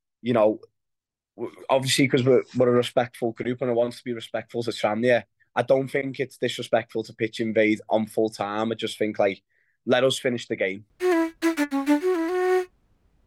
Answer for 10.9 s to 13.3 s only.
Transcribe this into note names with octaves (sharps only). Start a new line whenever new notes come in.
F#4
E4
E4
D4
C#4
D4
F#4
E4
F#4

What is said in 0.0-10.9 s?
you know, obviously because we're, we're a respectful group and I want to be respectful to Tranmere. I don't think it's disrespectful to pitch invade on full time. I just think like, let us finish the game.